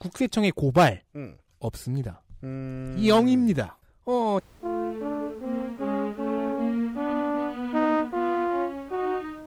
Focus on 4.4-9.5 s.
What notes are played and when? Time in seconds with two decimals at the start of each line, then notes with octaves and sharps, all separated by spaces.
4.63 A3 F4
5.01 D4
5.41 A#3 C4
5.79 G#3 C#4
6.18 A3 C#4
6.58 A#3
6.96 B3 D4
7.35 B3
7.74 D#4
8.13 B3 F4
8.52 C#4
8.91 D#4 F#4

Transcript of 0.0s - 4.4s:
국세청의 고발 음. 없습니다. 음. 이영입니다. 어,